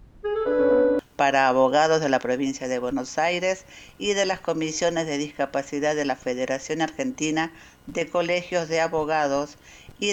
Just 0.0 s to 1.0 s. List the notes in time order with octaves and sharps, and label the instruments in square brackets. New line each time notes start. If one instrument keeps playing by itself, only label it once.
[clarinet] G#4
A4
[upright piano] D4 [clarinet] B4
[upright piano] C#4
B3 D4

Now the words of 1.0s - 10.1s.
para abogados de la provincia de Buenos Aires y de las comisiones de discapacidad de la Federación Argentina de Colegios de Abogados y